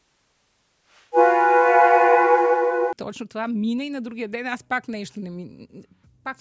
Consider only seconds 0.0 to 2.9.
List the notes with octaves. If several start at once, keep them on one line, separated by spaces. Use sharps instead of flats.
F4 F#4 B4 G#5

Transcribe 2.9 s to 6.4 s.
точно това мина и на другия ден аз пак нещо не ми... пак